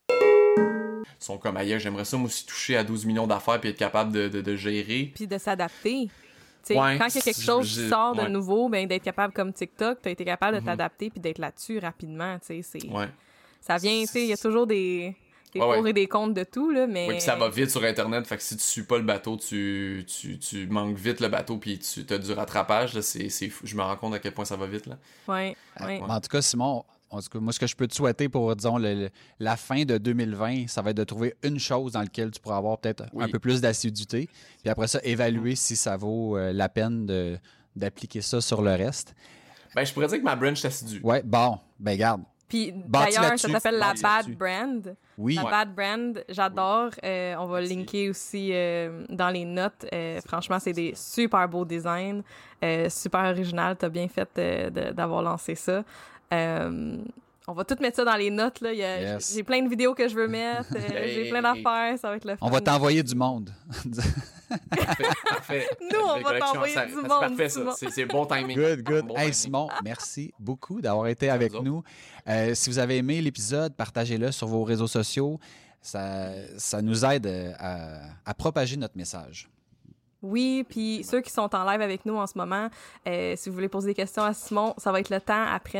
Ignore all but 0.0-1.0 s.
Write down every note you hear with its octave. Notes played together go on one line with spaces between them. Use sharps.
B4
G#4
A3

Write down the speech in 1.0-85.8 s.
sont comme ailleurs. J'aimerais ça, moi aussi, toucher à 12 millions d'affaires, puis être capable de gérer. Puis de s'adapter. Ouais, quand il y a quelque chose qui sort de ouais. nouveau, ben d'être capable comme TikTok, t'as été capable de Mhm. t'adapter puis d'être là-dessus rapidement, tu sais, c'est Ouais. ça vient, tu sais, il y a toujours des des Ouais, ouais. pour et des contre de tout là, mais puis ça va vite sur Internet, fait que si tu suis pas le bateau, tu, tu, tu manques vite le bateau, puis tu as du rattrapage, là, c'est, c'est fou. Je me rends compte à quel point ça va vite, là. Ouais, ouais. Mais En tout cas, Simon, en tout cas, moi, ce que je peux te souhaiter pour, disons, le- le- la fin de 2020, ça va être de trouver une chose dans laquelle tu pourras avoir peut-être un peu plus d'assiduité. Puis après ça, évaluer si ça vaut euh, la peine de, d'appliquer ça sur le reste. Ben, je pourrais dire que ma branch est assidue. Ouais, bon, ben garde. Puis d'ailleurs, ça s'appelle la Bad. Brand. Oui, La Ouais. Bad Brand, j'adore. Euh, on va Merci. linker aussi euh, dans les notes. Euh, franchement, c'est des super beaux designs, euh, super original. T'as bien fait euh, d'avoir lancé ça. Euh, on va tout mettre ça dans les notes. Là. Il y a- Yes. J'ai plein de vidéos que je veux mettre. euh, j'ai plein d'affaires. Ça va être le fun. on va t'envoyer du monde. Parfait, parfait. Nous, on va t'envoyer ça- du c'est monde, parfait, ça. C'est, c'est bon timing. Good, good. Bon hey, timing. Simon, merci beaucoup d'avoir été avec autres. nous. Euh, si vous avez aimé l'épisode, partagez-le sur vos réseaux sociaux. Ça, ça nous aide euh, à, à propager notre message. Oui, puis ceux qui sont en live avec nous en ce moment, euh, si vous voulez poser des questions à Simon, ça va être le temps après